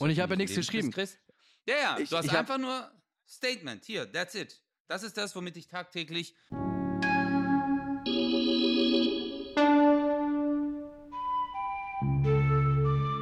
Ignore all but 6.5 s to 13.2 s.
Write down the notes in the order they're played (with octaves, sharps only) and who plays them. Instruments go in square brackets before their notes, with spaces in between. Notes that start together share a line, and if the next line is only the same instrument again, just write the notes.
[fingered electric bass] D1 G#1 [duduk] C#4
[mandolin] G#5
[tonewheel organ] B3 C#4 E4 G4 G#4 C#5
[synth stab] D4
[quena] B5
G5
[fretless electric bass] C#2
[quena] A4
D6